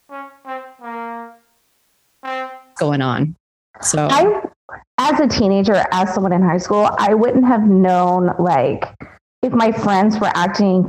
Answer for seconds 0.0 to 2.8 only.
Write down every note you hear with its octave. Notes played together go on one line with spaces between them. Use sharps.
C#4
C4
A#3
C4